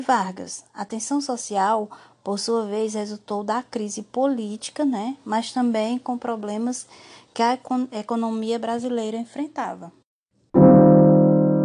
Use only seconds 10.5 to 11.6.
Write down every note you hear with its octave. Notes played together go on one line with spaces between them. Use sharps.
D#3 G3 C4 F4